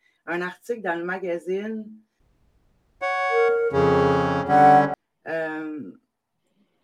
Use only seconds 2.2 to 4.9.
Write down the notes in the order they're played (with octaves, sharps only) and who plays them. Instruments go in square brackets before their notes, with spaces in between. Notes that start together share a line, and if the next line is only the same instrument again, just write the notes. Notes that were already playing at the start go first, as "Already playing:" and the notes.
[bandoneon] C#5 F#5
[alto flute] A#4
[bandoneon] F2 C#3 C#4 [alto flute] G#4
[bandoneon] D3 G3 C#4 [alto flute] F#5